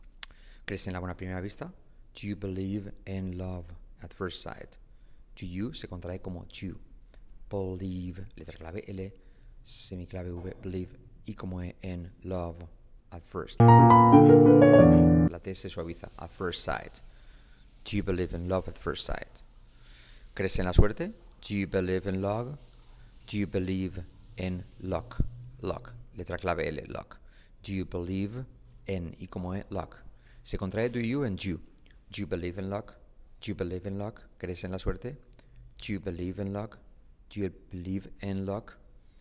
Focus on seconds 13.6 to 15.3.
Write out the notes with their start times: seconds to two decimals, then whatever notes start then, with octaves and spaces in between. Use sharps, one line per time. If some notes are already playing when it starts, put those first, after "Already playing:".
Already playing: A#2
13.68 A#5
13.79 A#2
13.90 B5
14.12 D3 G5
14.29 A#4
14.46 D3 B4
14.62 C#5
14.73 C#5
14.78 E2 D5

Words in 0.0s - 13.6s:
¿Crees en la buena primera vista? Do you believe in love at first sight? Do you se contrae como you. Believe, letra clave L, semiclave V, believe, y como E en love at first.